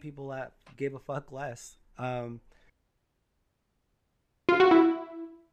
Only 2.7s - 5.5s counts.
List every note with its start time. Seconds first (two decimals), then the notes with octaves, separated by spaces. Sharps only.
4.49 F4
4.60 F#4
4.71 E4